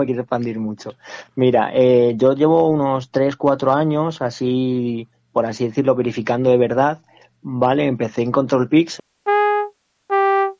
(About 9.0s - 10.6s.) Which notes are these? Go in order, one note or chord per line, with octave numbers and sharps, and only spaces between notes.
G#4
G4